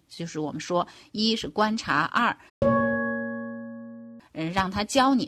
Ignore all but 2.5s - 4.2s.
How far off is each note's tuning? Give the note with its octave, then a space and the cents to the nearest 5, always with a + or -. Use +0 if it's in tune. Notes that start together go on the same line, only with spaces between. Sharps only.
A#3 +0 C#5 +5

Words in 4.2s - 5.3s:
嗯，让他教你。